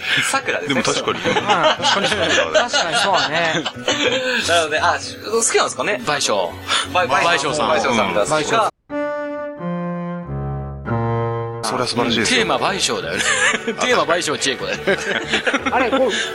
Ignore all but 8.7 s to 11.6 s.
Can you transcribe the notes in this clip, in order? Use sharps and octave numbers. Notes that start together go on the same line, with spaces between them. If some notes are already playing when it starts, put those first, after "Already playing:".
D4
F3
C#2
A#2